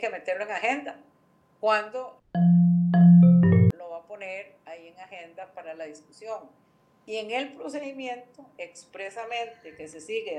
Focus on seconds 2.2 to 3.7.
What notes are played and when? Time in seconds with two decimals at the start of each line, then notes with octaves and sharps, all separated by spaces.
2.35 F3
2.94 F3
3.23 C3
3.43 G2
3.52 A#2